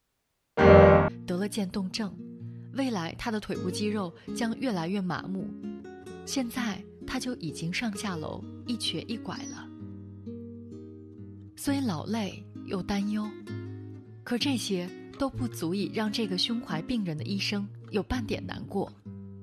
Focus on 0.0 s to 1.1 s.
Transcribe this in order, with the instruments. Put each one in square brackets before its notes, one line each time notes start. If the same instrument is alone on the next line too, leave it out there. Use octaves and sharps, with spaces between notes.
[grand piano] G1 F2 D#3 G3 A#3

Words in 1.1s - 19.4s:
得了渐冻症，未来他的腿部肌肉将越来越麻木。现在他就已经上下楼一瘸一拐了。虽劳累又担忧，可这些都不足以让这个胸怀病人的医生有半点难过。